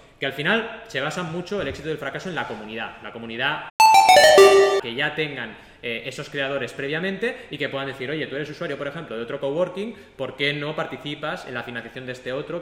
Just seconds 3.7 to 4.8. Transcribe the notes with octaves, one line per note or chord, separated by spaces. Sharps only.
A5
G5
F#5
D5
D#5
G4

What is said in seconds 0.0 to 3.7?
que al final se basa mucho el éxito del fracaso en la comunidad, la comunidad